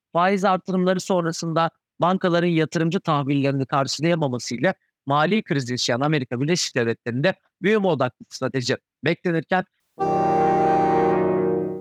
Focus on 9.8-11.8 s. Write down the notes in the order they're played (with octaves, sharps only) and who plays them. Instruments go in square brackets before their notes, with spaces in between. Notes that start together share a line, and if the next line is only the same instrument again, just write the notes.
[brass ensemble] F#2 A#2 D#3 [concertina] G4